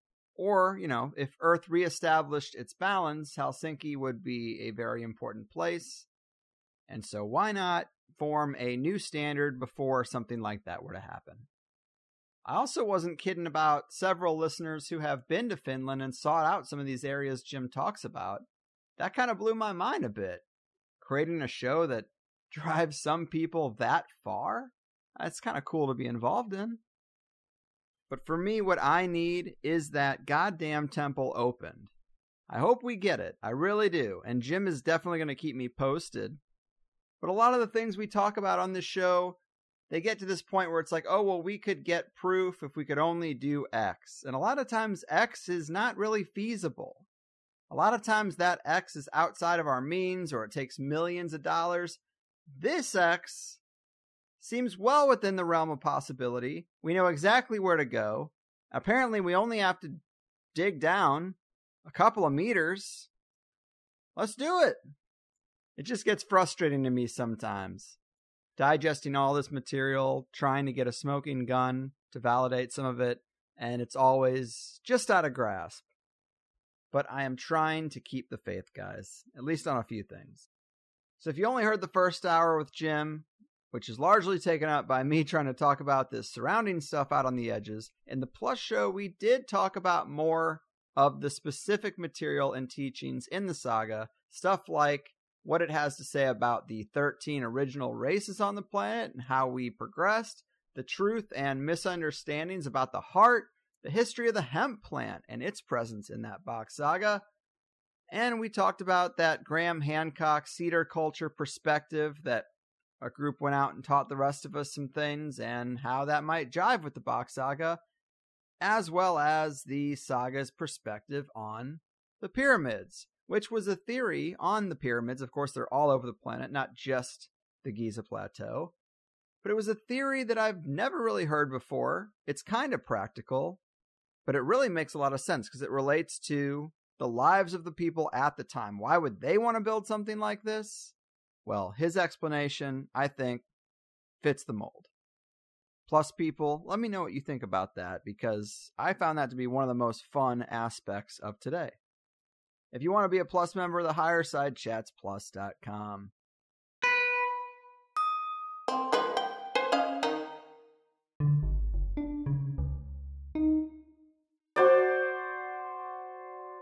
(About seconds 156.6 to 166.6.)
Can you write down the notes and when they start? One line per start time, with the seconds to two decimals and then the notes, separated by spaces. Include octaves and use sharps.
156.84 B4
157.97 D#6
158.68 C4
158.92 F3 G#3 B4
159.17 G5
159.55 B4 C5 G#5
159.72 C#4 D#5 F5
160.03 D#3 D#4
161.20 D3
161.43 G#1
161.74 F#1
161.97 D4
162.26 C#3
162.58 C#2
163.35 D#4
164.56 F#4 C5 D5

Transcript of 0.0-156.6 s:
or, you know, if Earth reestablished its balance, Helsinki would be a very important place. And so why not form a new standard before something like that were to happen. I also wasn't kidding about several listeners who have been to Finland and sought out some of these areas Jim talks about. That kind of blew my mind a bit. Creating a show that drives some people that far? That's kind of cool to be involved in. But for me, what I need is that goddamn temple opened. I hope we get it. I really do. And Jim is definitely going to keep me posted. But a lot of the things we talk about on this show, they get to this point where it's like, oh, well, we could get proof if we could only do X. And a lot of times, X is not really feasible. A lot of times, that X is outside of our means or it takes millions of dollars. This X seems well within the realm of possibility. We know exactly where to go. Apparently, we only have to dig down a couple of meters. Let's do it. It just gets frustrating to me sometimes. Digesting all this material, trying to get a smoking gun to validate some of it, and it's always just out of grasp. But I am trying to keep the faith, guys, at least on a few things. So if you only heard the first hour with Jim, which is largely taken up by me trying to talk about this surrounding stuff out on the edges, in the Plus show, we did talk about more of the specific material and teachings in the saga, stuff like what it has to say about the 13 original races on the planet and how we progressed, the truth and misunderstandings about the heart, the history of the hemp plant and its presence in that Bock saga. And we talked about that Graham Hancock cedar culture perspective that a group went out and taught the rest of us some things and how that might jive with the Bock saga as well as the saga's perspective on the pyramids, which was a theory on the pyramids. Of course, they're all over the planet, not just the Giza Plateau. But it was a theory that I've never really heard before. It's kind of practical, but it really makes a lot of sense because it relates to the lives of the people at the time. Why would they want to build something like this? Well, his explanation, I think, fits the mold plus people. Let me know what you think about that because I found that to be one of the most fun aspects of today. If you want to be a plus member of the higher side, chatsplus.com.